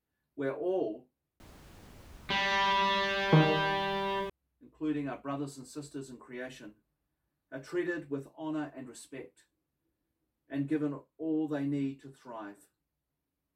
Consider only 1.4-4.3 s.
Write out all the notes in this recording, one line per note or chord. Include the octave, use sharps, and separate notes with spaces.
G3
D#3